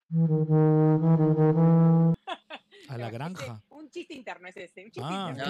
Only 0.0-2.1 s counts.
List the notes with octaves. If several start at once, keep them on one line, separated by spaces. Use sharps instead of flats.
E3
D#3
D#3
E3
D#3
D#3
E3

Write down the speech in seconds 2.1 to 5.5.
A la granja. un chiste interno es ese. Un chiste Ah, interno.